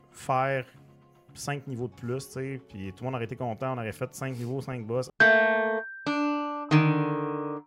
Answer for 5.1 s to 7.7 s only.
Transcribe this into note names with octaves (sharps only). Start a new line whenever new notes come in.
A3 A#3 G6
D4
D3 D#3